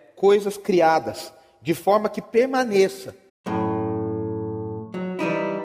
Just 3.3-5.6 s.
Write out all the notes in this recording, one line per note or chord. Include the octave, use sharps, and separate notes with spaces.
F#2 A2
F#3
E3 G3 D#4 E4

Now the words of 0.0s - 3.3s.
coisas criadas, de forma que permaneça